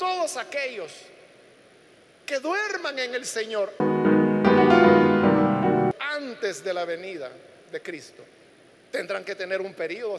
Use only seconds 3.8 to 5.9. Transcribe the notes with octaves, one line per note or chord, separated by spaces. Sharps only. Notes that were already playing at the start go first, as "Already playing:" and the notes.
Already playing: D#3 G#3 B3 F#4
D#3 G#3 B3
D#3 G#3 B3 G4
F#4
F4
D#3 G#3 B3
C3 D#3 G3 A#3
C3 D#3 G3 A#3 F#4